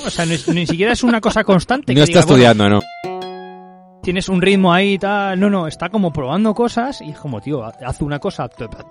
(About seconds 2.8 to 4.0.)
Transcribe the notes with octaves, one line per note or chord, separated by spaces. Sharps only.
F5
F#3
G#5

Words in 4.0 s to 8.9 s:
Tienes un ritmo ahí y tal. No, no, está como probando cosas y es como, tío, haz una cosa todo, todo